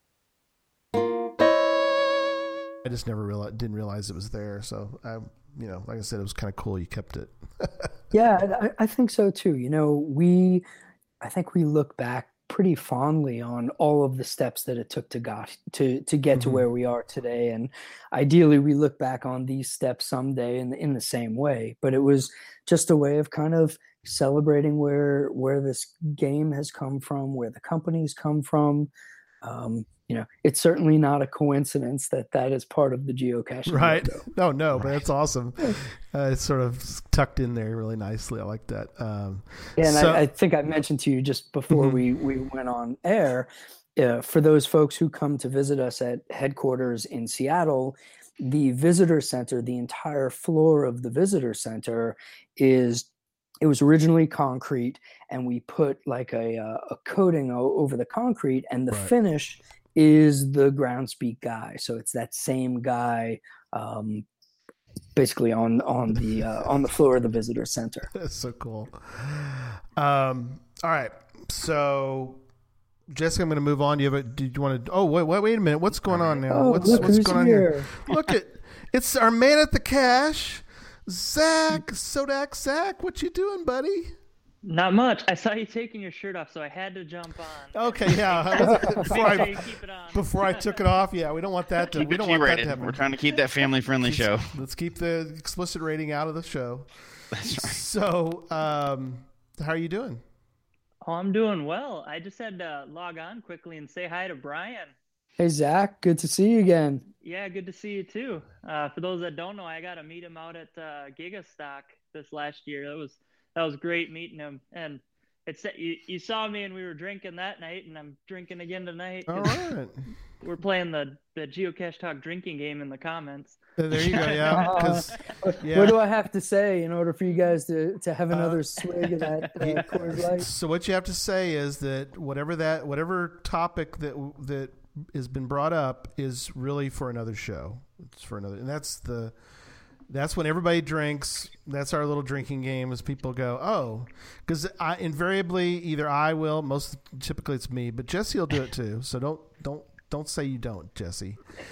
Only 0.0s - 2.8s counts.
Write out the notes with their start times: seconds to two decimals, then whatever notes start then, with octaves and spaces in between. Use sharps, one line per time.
0.94 A#3 F4
1.40 E4 C5 C#5 D#5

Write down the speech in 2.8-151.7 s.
I just never realized, didn't realize it was there. So I, you know, like I said, it was kind of cool. You kept it. Yeah, I, I think so too. You know, we, I think we look back pretty fondly on all of the steps that it took to got to to get to Mhm. where we are today and ideally we look back on these steps someday in in the same way but it was just a way of kind of celebrating where where this game has come from where the company's come from um, you know it's certainly not a coincidence that that is part of the geocaching Right. No, no, but that's awesome. Uh, it's sort of tucked in there really nicely. I like that. Um, Yeah, and So- I, I think I mentioned to you just before Mhm. we, we went on air, uh, for those folks who come to visit us at headquarters in Seattle, the visitor center, the entire floor of the visitor center is it was originally concrete and we put like a, uh, a coating o- over the concrete and the Right. finish is the ground groundspeak guy so it's that same guy um, basically on on the uh, on the floor of the visitor center That's so cool. Um, all right. So, Jessica, I'm going to move on. Do you have a, did you want to? Oh, wait, wait, wait a minute. What's going on now? Oh, what's look what's going on here. here? Look at it's our man at the cash, Zach Sodak. Zach, what you doing, buddy? Not much. I saw you taking your shirt off, so I had to jump on. Okay, yeah. before Make sure I you keep it on. before I took it off, yeah, we don't want that to. Keep we don't want that to happen. We're trying to keep that family-friendly show. Let's keep the explicit rating out of the show. That's right. So, um, how are you doing? Oh, I'm doing well. I just had to log on quickly and say hi to Bryan. Hey Zach, good to see you again. Yeah, good to see you too. Uh, for those that don't know, I got to meet him out at uh, Gigastock this last year. That was that was great meeting him. And it's you, you saw me and we were drinking that night, and I'm drinking again tonight. All right, We're playing the the Geocache Talk drinking game in the comments. There you go. Yeah. 'cause- yeah. What do I have to say in order for you guys to, to have another Uh, swig of that uh, Coors Light? So what you have to say is that whatever that whatever topic that that has been brought up is really for another show. It's for another, and that's the that's when everybody drinks. That's our little drinking game. As people go, oh, because I invariably either I will, most typically it's me, but Jesse will do it too. So don't don't don't say you don't, Jesse.